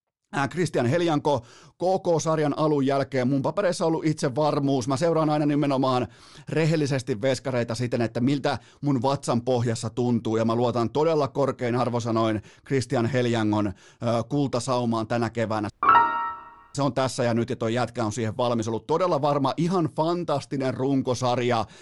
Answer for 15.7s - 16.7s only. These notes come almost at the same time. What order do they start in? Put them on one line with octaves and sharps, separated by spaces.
D6 C#6 E6 F6 A#5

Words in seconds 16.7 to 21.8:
Se on tässä ja nyt ja toi jätkä on siihen valmis ollut todella varma. Ihan fantastinen runkosarja.